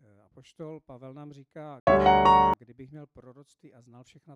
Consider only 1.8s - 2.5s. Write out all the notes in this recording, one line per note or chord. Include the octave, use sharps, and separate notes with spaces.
D2 D3 G3 C#5 E5
F#5 A#5
A#5 C#6